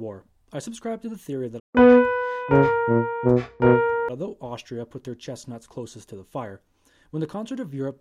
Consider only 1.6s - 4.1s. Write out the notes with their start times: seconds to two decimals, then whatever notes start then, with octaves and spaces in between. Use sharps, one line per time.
1.77 B3 B4
2.51 C#3 A#4
2.88 A#2
3.25 B2
3.62 B2 A#4